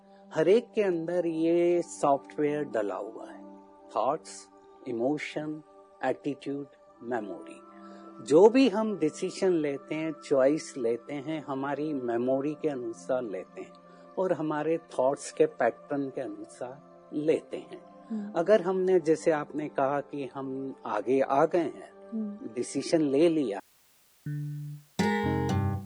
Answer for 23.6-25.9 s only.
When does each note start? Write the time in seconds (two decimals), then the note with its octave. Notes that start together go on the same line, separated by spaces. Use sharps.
24.26 D3
24.99 G#3 A#4 A#5 A6 B6
25.23 F2 C3 D#4
25.49 G2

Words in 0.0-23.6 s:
हर एक के अंदर ये सॉफ्टवेयर डला हुआ है। थॉट्स इमोशन एटीट्यूड मेमोरी जो भी हम डिसीज़न लेते हैं चॉइस लेते हैं हमारी मेमोरी के अनुसार लेते हैं और हमारे थॉट्स के पैटर्न के अनुसार लेते हैं। अगर हमने जैसे आपने कहा कि हम आगे आ गए हैं हम्म, डिसीज़न ले लिया